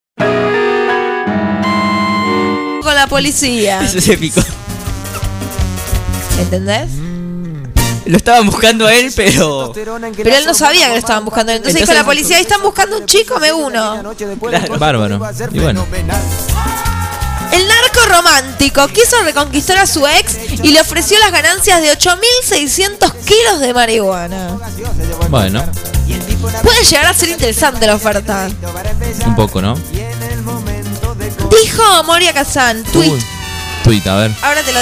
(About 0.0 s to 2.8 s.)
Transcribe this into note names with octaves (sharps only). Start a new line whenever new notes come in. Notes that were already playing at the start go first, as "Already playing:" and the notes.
B1 F#2 B3 G#4 D#5 E5 G#6
F#4 G4 A#4 A6
F#5 B5 G#6
F#1 G#2 G3 E4
C6
D4 F#4 A#4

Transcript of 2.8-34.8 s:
con la policía. Eso es épico. ¿Entendés? Lo estaban buscando a él, pero. Pero él no sabía que lo estaban buscando. Entonces, dijo a la Entonces- policía, "Ahí están buscando un chico, me uno. Claro. Bárbaro. Y bueno. El narco romántico quiso reconquistar a su ex y le ofreció las ganancias de 8.600 kilos de marihuana. Bueno, Puede llegar a ser interesante la oferta. un poco, ¿no? Dijo Moria Kazan, tweet. Uy, Tweet, a ver. Ahora te lo